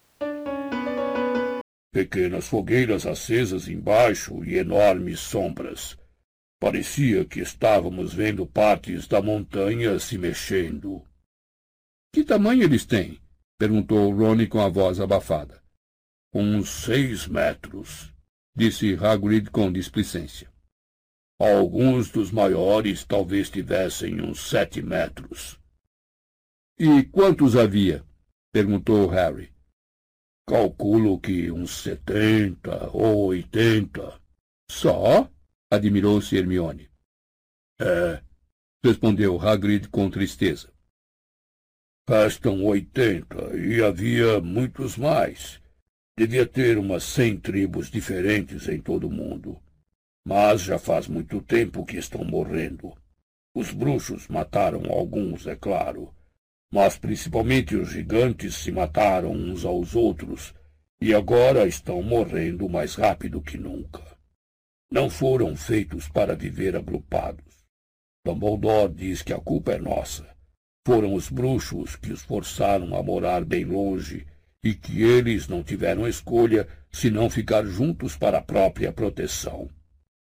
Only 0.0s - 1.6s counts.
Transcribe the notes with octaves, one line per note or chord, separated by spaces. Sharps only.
D4 D5
C#4 C#5
B3 B4
D5
C#4 C#5
B3 B4
B3 B4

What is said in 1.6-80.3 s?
Pequenas fogueiras acesas embaixo e enormes sombras. Parecia que estávamos vendo partes da montanha se mexendo. Que tamanho eles têm? perguntou Ronnie com a voz abafada. Uns seis metros, disse Hagrid com displicência. Alguns dos maiores talvez tivessem uns sete metros. E quantos havia? perguntou Harry. Calculo que uns setenta ou oitenta. Só? admirou-se Hermione. É, respondeu Hagrid com tristeza. Restam oitenta, e havia muitos mais. Devia ter umas cem tribos diferentes em todo o mundo. Mas já faz muito tempo que estão morrendo. Os bruxos mataram alguns, é claro, mas principalmente os gigantes se mataram uns aos outros e agora estão morrendo mais rápido que nunca. Não foram feitos para viver agrupados. Dumbledore diz que a culpa é nossa. Foram os bruxos que os forçaram a morar bem longe e que eles não tiveram escolha senão ficar juntos para a própria proteção.